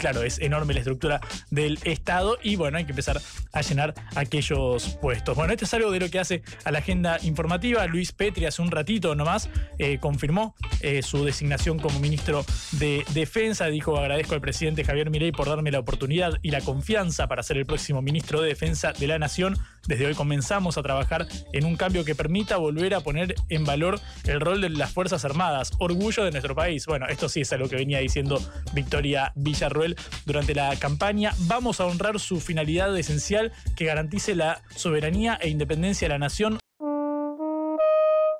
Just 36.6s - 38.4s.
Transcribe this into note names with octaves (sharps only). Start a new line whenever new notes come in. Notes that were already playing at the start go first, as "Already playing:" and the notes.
D4
D#4
D#5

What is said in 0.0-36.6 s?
Claro, es enorme la estructura del Estado y bueno, hay que empezar a llenar aquellos puestos. Bueno, esto es algo de lo que hace a la agenda informativa. Luis Petri hace un ratito nomás eh, confirmó eh, su designación como ministro de Defensa. Dijo agradezco al presidente Javier Milei por darme la oportunidad y la confianza para ser el próximo ministro de Defensa de la Nación. Desde hoy comenzamos a trabajar en un cambio que permita volver a poner en valor el rol de las Fuerzas Armadas, orgullo de nuestro país. Bueno, esto sí es algo que venía diciendo Victoria Villarruel durante la campaña. Vamos a honrar su finalidad esencial que garantice la soberanía e independencia de la nación,